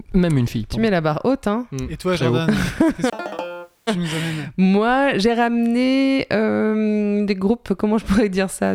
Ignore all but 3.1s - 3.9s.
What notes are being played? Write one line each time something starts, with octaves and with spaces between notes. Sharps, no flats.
A3
F4
G#3
E3
F3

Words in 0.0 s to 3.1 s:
même une fille. Tu mets la barre haute, hein Et toi, Jordan, qu'est-ce